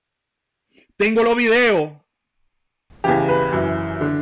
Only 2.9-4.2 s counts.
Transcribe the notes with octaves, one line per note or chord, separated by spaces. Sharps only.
E2 C#3 E3 G4
B4
F#2 E3
D3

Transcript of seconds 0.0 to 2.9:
Tengo los videos.